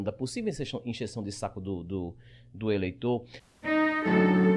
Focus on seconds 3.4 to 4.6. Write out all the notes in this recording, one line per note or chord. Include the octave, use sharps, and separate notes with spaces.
D#4
F#2 A2 D3 A4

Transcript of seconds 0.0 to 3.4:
da possível injeção de saco do, do, do, eleitor.